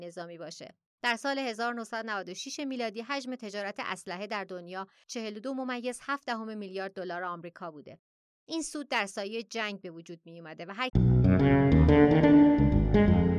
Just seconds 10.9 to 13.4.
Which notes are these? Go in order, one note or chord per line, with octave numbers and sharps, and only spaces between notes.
B1
F#2
C#3
D#2
D3
D#3
D4
C#2
G#1
G#3
F2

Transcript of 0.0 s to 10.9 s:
نظامی باشه. در سال 1996 میلادی حجم تجارت اسلحه در دنیا 42 ممیز 7 دهم میلیارد دلار آمریکا بوده. این سود در سایه جنگ به وجود می اومده و هر